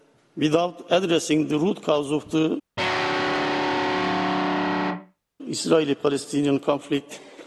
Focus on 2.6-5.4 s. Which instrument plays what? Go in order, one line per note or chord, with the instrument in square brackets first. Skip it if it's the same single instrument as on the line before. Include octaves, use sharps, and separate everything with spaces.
[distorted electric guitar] F#3 D4